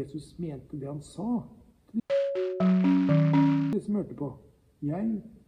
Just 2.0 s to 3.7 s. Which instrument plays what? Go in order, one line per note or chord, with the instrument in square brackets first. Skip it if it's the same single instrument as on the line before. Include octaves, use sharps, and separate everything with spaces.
[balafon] C#5
F#4
F#3
C#4
D#3
C#4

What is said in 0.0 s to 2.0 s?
Jesus mente det han sa til